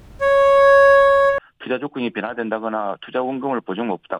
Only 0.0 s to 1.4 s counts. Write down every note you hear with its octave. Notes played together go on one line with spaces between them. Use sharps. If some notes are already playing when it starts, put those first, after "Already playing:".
C#5